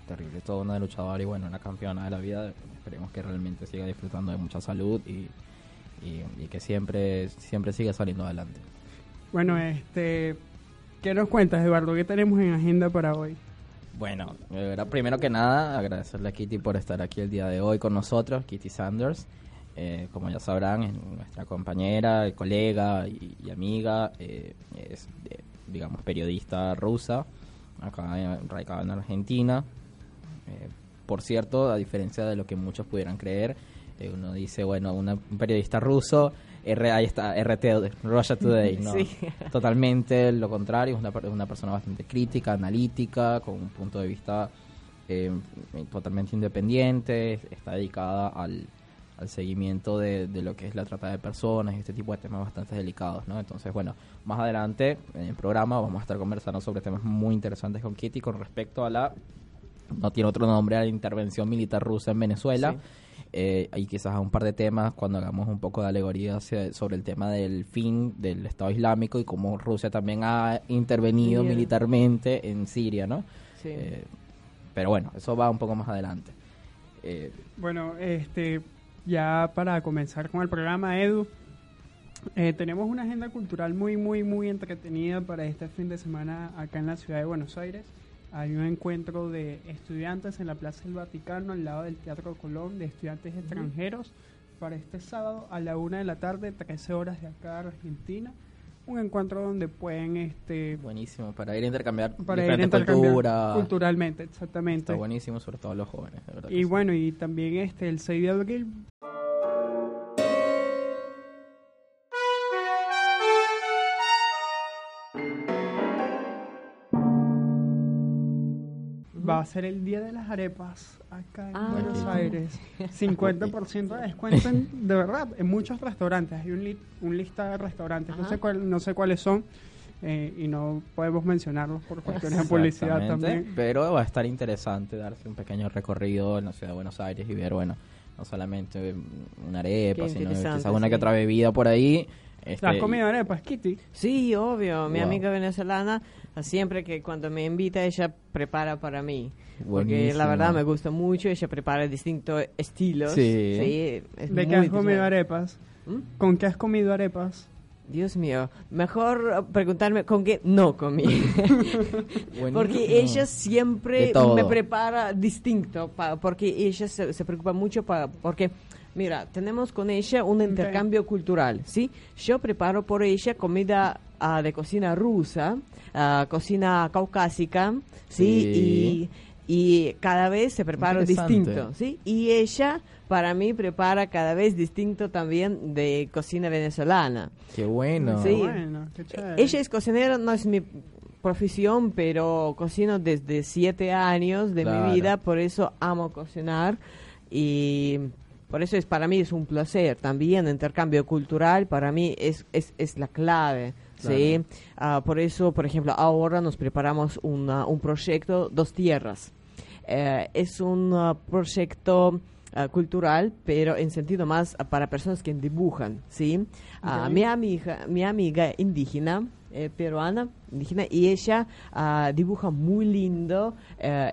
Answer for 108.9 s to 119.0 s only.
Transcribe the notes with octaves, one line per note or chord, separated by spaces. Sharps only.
D3 D5 E5 F5
A#2 F#3 G3 G#4
C#4 C5 C#5 D#5
B4
F#4
G5
A4
F#5
A#5
D#5
E2 D3 C7
C3
F#3 B3 E5
G3 G#3 A#3 C#4 D#4 G#4
C4 C5 C#5 G5
D3 A#3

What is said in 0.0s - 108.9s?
Terrible, toda una luchadora y bueno, una campeona de la vida. Esperemos que realmente siga disfrutando de mucha salud y, y, y que siempre, siempre siga saliendo adelante. Bueno, este, ¿qué nos cuentas, Eduardo? ¿Qué tenemos en agenda para hoy? Bueno, verdad, primero que nada, agradecerle a Kitty por estar aquí el día de hoy con nosotros, Kitty Sanders. Eh, como ya sabrán, es nuestra compañera, colega y, amiga, eh, es, eh, digamos, periodista rusa, acá eh, radicada en Argentina. Eh, por cierto, a diferencia de lo que muchos pudieran creer, eh, uno dice, bueno, una- un periodista ruso, R, ahí está, RT, Russia Today, ¿no? Sí. Totalmente lo contrario, es una, una persona bastante crítica, analítica, con un punto de vista eh, totalmente independiente, está dedicada al, al seguimiento de, de lo que es la trata de personas y este tipo de temas bastante delicados, ¿no? Entonces, bueno, más adelante en el programa vamos a estar conversando sobre temas muy interesantes con Kitty con respecto a la no tiene otro nombre a la intervención militar rusa en Venezuela. Sí. Eh, y quizás a un par de temas cuando hagamos un poco de alegoría hacia- sobre el tema del fin del Estado Islámico y cómo Rusia también ha intervenido militarmente en Siria, ¿no? Sí. Eh, pero bueno, eso va un poco más adelante. Eh, Bueno, este, ya para comenzar con el programa, Edu, eh, tenemos una agenda cultural muy, muy, muy entretenida para este fin de semana acá en la ciudad de Buenos Aires. Hay un encuentro de estudiantes en la Plaza del Vaticano, al lado del Teatro Colón, de estudiantes extranjeros, para este sábado a la una de la tarde, 13 horas de acá de Argentina. Un encuentro donde pueden este, buenísimo, para ir a intercambiar para ir a intercambiar culturas. culturalmente, exactamente. Está buenísimo, sobre todo los jóvenes, de verdad. Y sí. bueno, y también este el 6 de abril